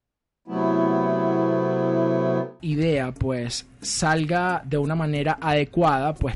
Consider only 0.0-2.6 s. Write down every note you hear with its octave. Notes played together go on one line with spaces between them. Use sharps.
C3 F#3 A3 B3 E4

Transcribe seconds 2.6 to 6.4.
idea pues salga de una manera adecuada pues